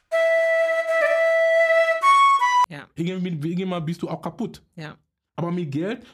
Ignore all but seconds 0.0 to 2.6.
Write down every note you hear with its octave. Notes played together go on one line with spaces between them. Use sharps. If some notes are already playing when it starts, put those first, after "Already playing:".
E5
E5
D5
E5
C#6
B5